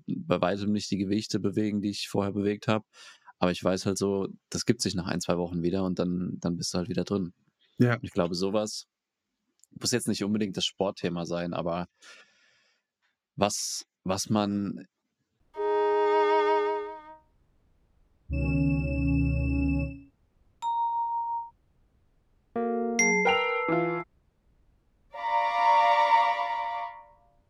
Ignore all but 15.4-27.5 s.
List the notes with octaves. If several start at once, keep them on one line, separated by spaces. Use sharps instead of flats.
D#4 G#4
C#2 B2 D#3 C#4 E7
A#5
A#3 F#4 A4
F#3 G#4 A5 C7
A#4 B4 G5 A5 E6 F7
E3 F4
D5 F5 A#5 B5 C#6 D6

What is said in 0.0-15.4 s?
bei weitem nicht die Gewichte bewegen, die ich vorher bewegt habe. Aber ich weiß halt so, das gibt sich nach ein, zwei Wochen wieder und dann, dann bist du halt wieder drin. Ja. Ich glaube, sowas muss jetzt nicht unbedingt das Sportthema sein, aber was, was man